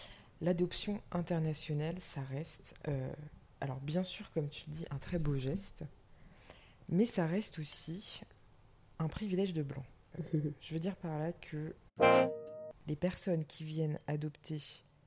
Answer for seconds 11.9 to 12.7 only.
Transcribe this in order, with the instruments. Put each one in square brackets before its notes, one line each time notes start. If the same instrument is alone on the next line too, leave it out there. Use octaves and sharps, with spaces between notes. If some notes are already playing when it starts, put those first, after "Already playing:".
[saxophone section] A#2 F3 C4 [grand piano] A#4 D#5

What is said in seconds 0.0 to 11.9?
l'adoption internationale, ça reste, euh, alors bien sûr, comme tu le dis, un très beau geste, mais ça reste aussi un privilège de blanc. je veux dire par là que